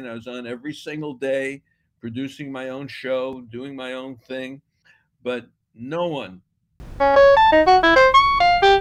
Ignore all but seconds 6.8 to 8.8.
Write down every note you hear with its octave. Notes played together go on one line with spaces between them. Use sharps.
C#4
C#5
A5
D#4
F#4
E4
C5
C#6
F5
G4